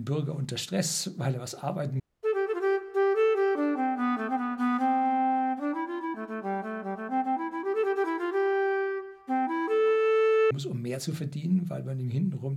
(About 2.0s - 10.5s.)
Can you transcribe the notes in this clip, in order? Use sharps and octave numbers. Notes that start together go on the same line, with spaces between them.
A4
G4
A4
F4
G4
G4
A4
G4
D4
C4
B3
A3
C4
B3
B3
C4
C4
D4
E4
F4
E4
A3
A3
G3
A3
G3
A3
C4
C4
E4
E4
G4
A4
G4
G4
E4
F4
G4
C4
E4
A4